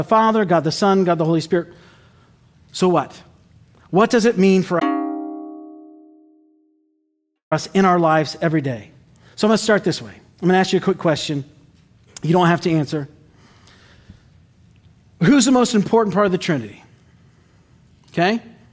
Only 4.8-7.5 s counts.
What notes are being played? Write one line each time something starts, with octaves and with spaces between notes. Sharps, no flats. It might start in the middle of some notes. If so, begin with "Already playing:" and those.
C#4 D#4 G4 F5